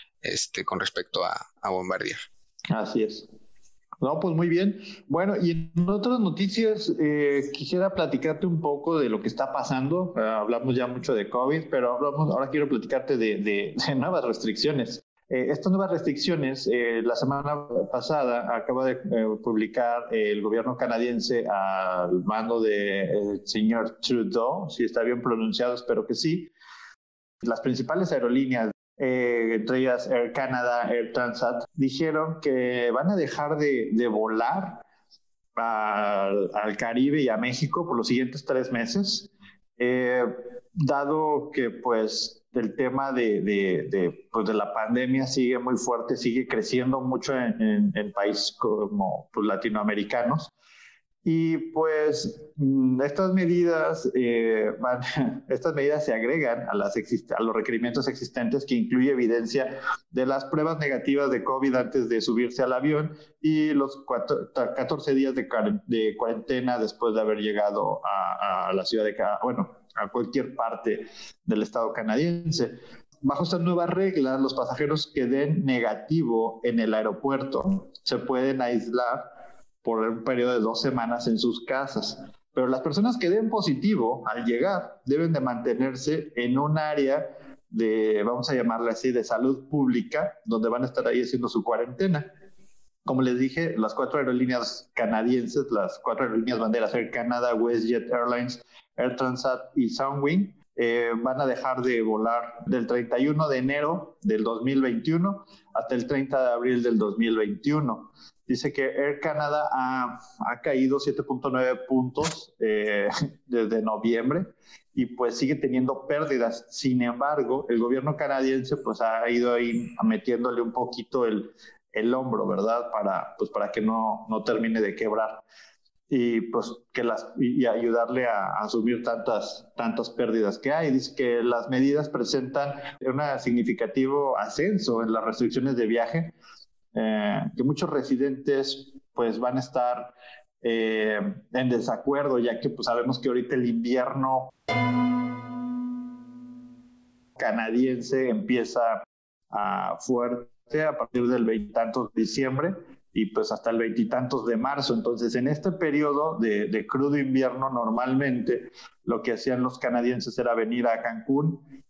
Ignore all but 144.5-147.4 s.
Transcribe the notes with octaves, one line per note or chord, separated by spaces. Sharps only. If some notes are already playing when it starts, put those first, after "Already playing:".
A#2 B3 F5